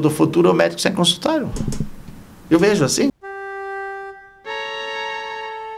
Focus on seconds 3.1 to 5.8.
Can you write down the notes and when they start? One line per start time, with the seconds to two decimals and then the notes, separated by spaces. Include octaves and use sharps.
3.23 G4
4.46 A4 C#5 A#5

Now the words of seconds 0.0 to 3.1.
do futuro é o médico sem consultório. Eu vejo assim,